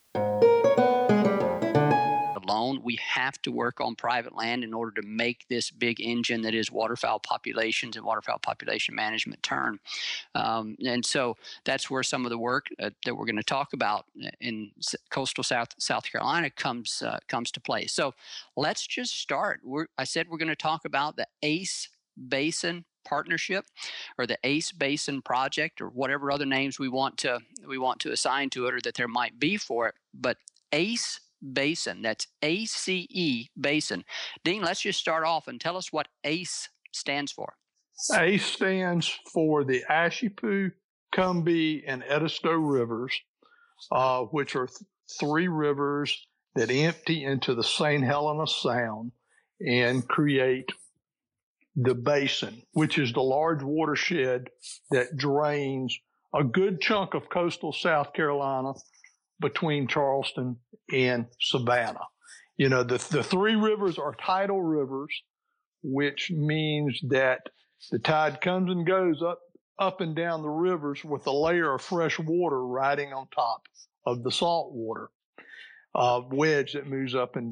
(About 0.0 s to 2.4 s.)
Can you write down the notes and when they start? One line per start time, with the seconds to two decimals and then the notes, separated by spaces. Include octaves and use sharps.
0.15 G#2
0.42 A#4
0.64 C#5
0.77 B3
1.09 G#3
1.25 G3
1.40 F2
1.62 E4
1.75 D3
1.91 G#5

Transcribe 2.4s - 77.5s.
alone. We have to work on private land in order to make this big engine that is waterfowl populations and waterfowl population management turn. Um, and so that's where some of the work uh, that we're going to talk about in coastal South South Carolina comes uh, comes to play. So let's just start. We're, I said we're going to talk about the ACE Basin partnership or the ACE Basin project or whatever other names we want to we want to assign to it or that there might be for it. But ACE Basin, that's ACE Basin. Dean, let's just start off and tell us what ACE stands for. ACE stands for the Ashepoo, Combahee, and Edisto rivers, uh, which are th- three rivers that empty into the St. Helena Sound and create the basin, which is the large watershed that drains a good chunk of coastal South Carolina between Charleston and Savannah. You know, the, the three rivers are tidal rivers, which means that the tide comes and goes up, up and down the rivers with a layer of fresh water riding on top of the salt water uh, wedge that moves up and